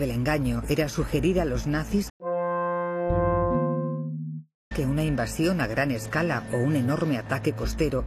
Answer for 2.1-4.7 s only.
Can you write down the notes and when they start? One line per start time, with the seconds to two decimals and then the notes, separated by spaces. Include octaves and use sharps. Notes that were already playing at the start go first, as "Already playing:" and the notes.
2.22 F3 C5
3.10 G#1 F#2 E3
3.51 D#3 A#3 B3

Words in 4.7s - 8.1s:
que una invasión a gran escala o un enorme ataque costero